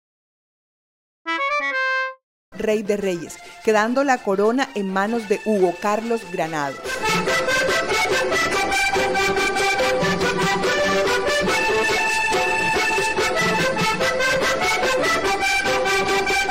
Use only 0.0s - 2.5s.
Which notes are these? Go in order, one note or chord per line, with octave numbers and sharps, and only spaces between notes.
E4
C#5
D5
C#4
C5